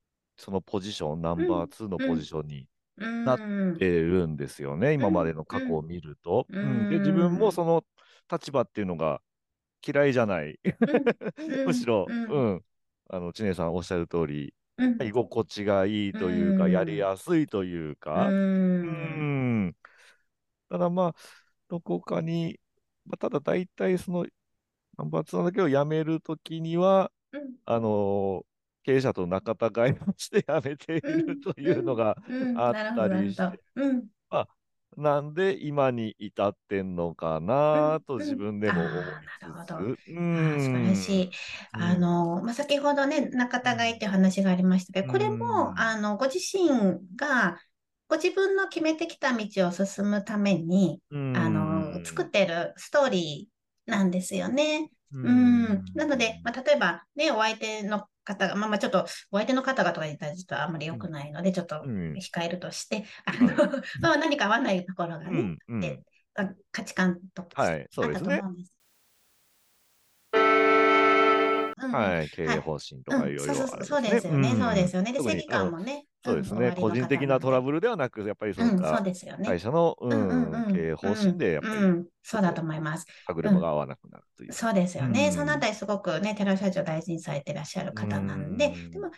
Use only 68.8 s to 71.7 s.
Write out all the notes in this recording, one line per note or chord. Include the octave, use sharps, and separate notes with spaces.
G2 A3 A4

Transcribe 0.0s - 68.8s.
そのポジション、ナンバー2のポジションになっ てるんですよね。今までの過去を見ると。うん、で、自分もその立場っていうのが嫌いじゃない。むしろ、うん。あの、知念さんおっしゃる通り、居心地がいいというか、やりやすいというか、うん。ただまあ、どこかに、まあ、ただ大体その、ナンバー2だけを辞めるときには、あの、経営者と仲違いをして辞めているというのがあったりして、まあ、なんで今に至ってんのかなと自分でも思いつつ。なるほど。うん、素晴らしい。あの、まあ、先ほどね、仲違いっていう話がありましたけど、これも、あの、ご自身が、ご自分の決めてきた道を進むために、あの、作ってるストーリーなんですよね。うん。なので、まあ、例えばね、お相手の方が、まあまあちょっと、お相手の方がとか言ったらちょっとあんまり良くないので、ちょっと控えるとして、あの、 まあ何か合わないところがね、で価値観とかあったと思うんです。